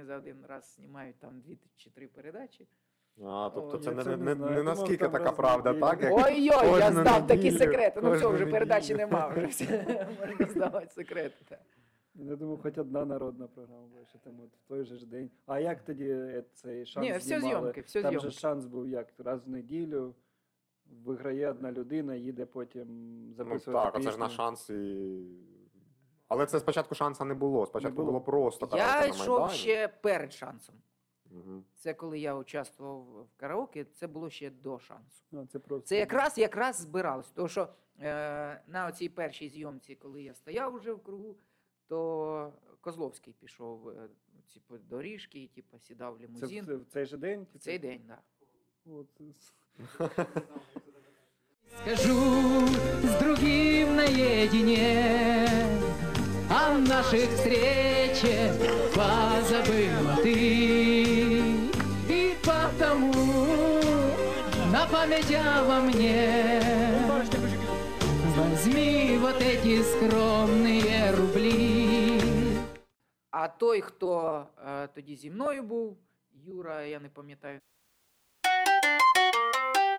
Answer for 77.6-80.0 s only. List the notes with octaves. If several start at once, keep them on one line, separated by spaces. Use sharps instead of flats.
F#4
G4
D4
C6
F#4
A#3
C4
G4